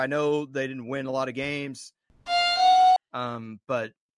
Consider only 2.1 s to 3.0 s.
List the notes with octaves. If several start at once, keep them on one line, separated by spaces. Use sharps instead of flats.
F5
F#5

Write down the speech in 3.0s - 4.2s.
um, but